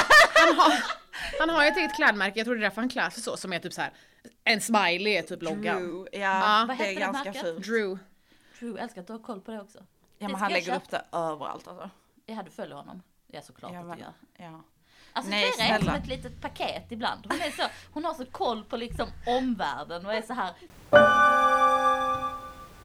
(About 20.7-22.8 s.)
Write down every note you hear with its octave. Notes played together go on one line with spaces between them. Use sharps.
C4 D5 G#5 D6 F#6